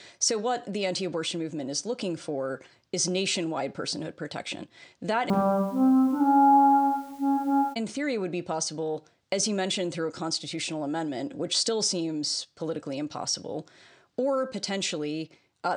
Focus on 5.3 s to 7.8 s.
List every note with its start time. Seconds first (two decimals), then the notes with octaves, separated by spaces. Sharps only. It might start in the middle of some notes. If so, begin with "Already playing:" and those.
Already playing: G3
5.71 C4
6.11 D4
6.20 C#4
7.19 C#4
7.44 C#4